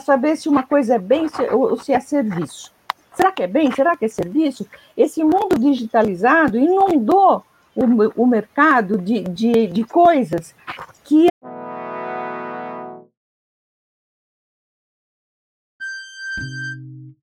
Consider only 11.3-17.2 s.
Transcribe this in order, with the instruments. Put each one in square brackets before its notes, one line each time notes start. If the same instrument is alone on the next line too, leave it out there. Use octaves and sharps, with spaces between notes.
[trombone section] B2 E3 F#3 A3 B3
[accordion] G6
[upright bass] C3 D#4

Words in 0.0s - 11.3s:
saber se uma coisa é bem ou se é serviço. Será que é bem? Será que é serviço? Esse mundo digitalizado inundou o, o mercado de, de, de coisas que